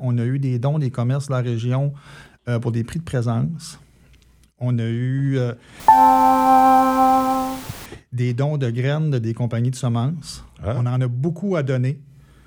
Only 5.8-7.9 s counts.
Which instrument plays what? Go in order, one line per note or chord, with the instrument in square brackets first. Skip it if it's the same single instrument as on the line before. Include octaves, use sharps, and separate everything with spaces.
[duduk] C4 [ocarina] G5 [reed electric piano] A5